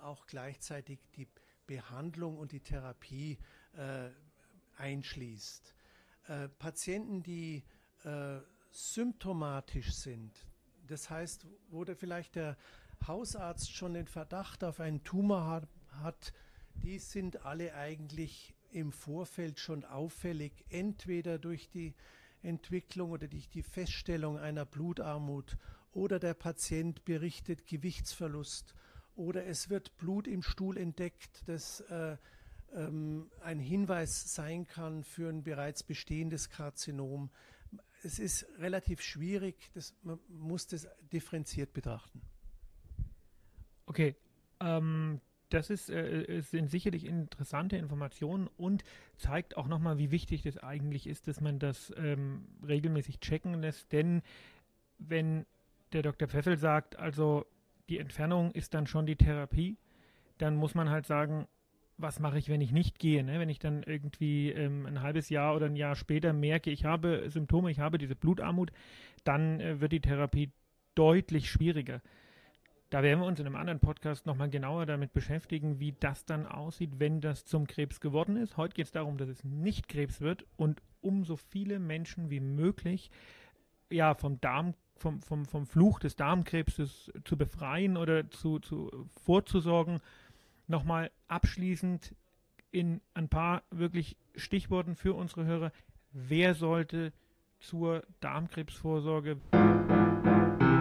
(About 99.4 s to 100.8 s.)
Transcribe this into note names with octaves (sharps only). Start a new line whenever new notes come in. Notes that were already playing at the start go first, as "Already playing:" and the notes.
G#2 E3 B3 D4 F4
G#2 E3 B3 D4 F4
G#2 E3 B3 D4 F4
C3 E3